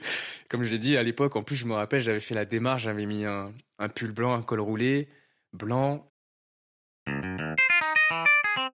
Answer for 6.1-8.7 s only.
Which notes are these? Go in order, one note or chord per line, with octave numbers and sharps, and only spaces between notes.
C#2
F#2
D#2
C5
F4
D#4
D#5
E3
D5
G#4
C4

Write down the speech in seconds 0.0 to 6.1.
comme je l'ai dit à l'époque, en plus, je me rappelle, j'avais fait la démarche, j'avais mis un, un pull blanc, un col roulé, blanc,